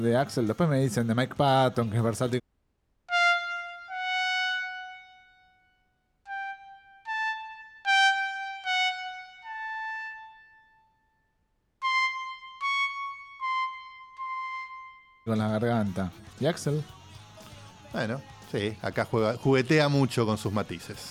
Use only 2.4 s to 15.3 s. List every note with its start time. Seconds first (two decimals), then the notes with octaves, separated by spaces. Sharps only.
3.11 F5
3.91 F#5
6.28 G5
7.07 A5
7.86 G5
8.65 F#5
9.45 A5
11.83 C6
12.62 C#6
13.41 C6
14.20 C6